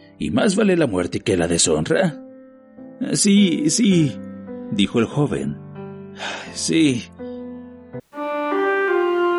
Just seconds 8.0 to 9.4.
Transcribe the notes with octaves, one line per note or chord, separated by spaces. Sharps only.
D4
G4
F4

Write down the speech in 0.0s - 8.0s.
y más vale la muerte que la deshonra. Sí, sí, dijo el joven. Sí.